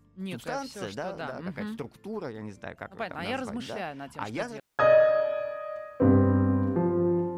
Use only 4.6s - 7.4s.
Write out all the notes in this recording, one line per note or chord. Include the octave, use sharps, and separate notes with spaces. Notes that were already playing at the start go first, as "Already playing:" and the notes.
D5 D#5 D#6 G#6
G2 B3 C4
F3